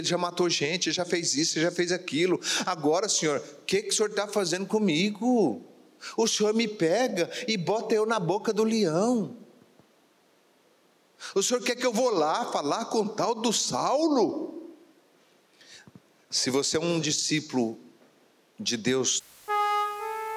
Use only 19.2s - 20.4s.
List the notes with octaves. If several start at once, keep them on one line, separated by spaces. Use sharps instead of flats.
G#4
A4